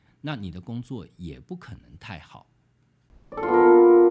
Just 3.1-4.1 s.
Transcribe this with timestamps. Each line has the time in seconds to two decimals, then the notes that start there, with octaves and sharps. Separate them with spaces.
3.32 D5
3.37 A4
3.43 F4
3.48 B3
3.54 A#4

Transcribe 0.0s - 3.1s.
那你的工作也不可能太好。